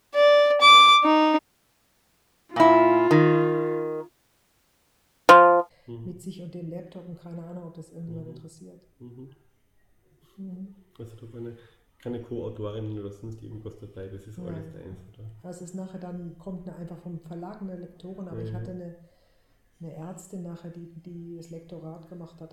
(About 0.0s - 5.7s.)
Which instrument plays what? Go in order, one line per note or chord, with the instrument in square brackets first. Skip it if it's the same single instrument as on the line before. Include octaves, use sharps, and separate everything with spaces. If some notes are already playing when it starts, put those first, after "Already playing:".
[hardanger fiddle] D5
D6
D#4
[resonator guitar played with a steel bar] A#2 E4 [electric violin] F4
[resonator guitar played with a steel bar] D#3
[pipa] F3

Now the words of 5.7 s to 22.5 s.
mhm. mit sich und dem Laptop und keine Ahnung, ob das irgendjemand mhm. interessiert. Mhm. mhm. Also du eine, keine Co-Autorin oder sonst irgendwas dabei, das ist Nein. alles deins, oder? Das ist nachher dann, kommt eine, einfach vom Verlag eine Lektorin, aber ich hatte eine, eine Ärztin nachher, die, die das Lektorat gemacht hat.